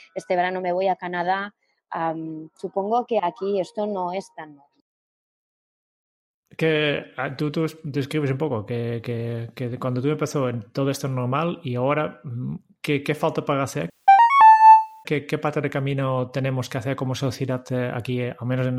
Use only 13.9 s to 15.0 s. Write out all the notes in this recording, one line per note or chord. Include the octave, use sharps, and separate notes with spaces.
G5
A#5
C#6
A5